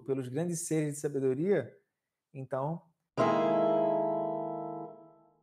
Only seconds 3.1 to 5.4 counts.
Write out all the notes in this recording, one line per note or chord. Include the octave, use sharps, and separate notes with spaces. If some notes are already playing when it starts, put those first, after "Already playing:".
D#3 G#3 A#3 E4 G#4 A4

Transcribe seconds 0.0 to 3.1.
pelos grandes seres de sabedoria, então